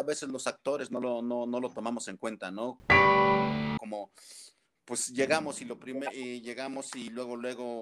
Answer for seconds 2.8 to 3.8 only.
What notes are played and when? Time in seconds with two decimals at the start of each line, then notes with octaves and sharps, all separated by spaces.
2.90 D2 G3 B4 C#5 B5 B6 D7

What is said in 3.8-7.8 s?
Como pues llegamos y lo primero llegamos y luego luego